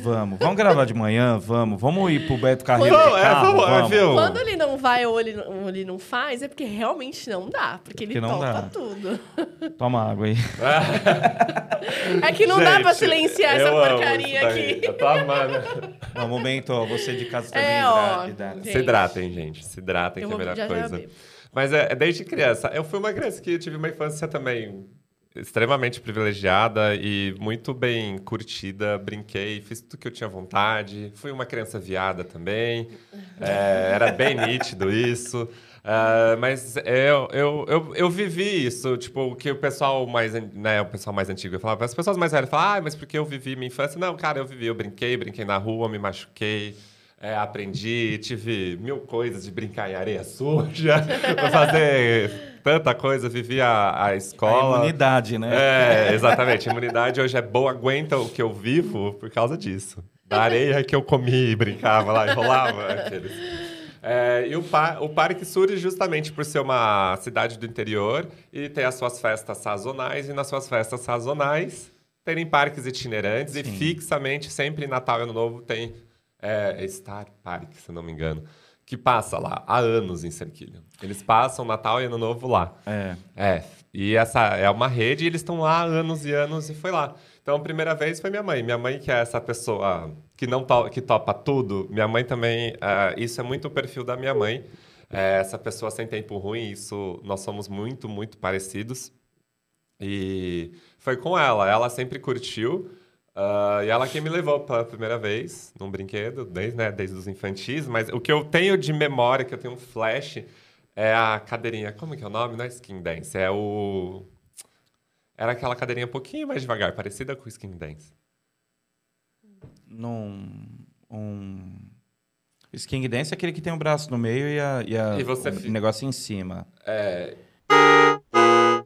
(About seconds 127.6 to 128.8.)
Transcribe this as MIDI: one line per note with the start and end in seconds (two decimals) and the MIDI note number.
127.70 128.10 50
127.70 128.10 67
127.70 128.10 68
127.70 128.10 70
128.35 128.74 46
128.35 128.74 65
128.35 128.74 68
128.35 128.74 71